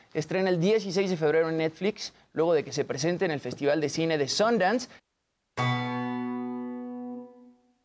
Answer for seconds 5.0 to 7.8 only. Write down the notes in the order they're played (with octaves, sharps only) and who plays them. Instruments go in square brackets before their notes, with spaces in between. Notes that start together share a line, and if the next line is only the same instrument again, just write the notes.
[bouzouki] B2 B3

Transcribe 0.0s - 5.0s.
Estrena el 16 de febrero en Netflix, luego de que se presente en el Festival de Cine de Sundance.